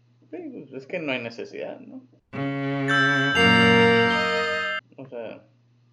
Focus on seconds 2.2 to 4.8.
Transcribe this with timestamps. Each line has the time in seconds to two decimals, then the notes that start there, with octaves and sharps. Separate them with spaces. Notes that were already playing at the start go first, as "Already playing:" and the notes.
2.34 C#3
2.88 E6 G6 A6
3.35 F#2 A#2 A#3 A#4 C7 F7
4.10 D#5 G7